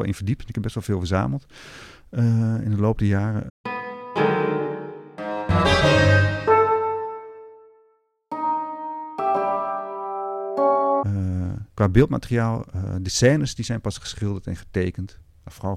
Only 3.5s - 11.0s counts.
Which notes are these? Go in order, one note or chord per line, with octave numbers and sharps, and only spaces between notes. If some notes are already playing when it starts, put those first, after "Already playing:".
B3
D3 D#3 F#3 G#3
G#2
F#2 A#2 E3
E1 C#4 G4 G#4
D3 C#4 D#4 C5
G2
A4
D#4
G4 E5
G3 G4
C#4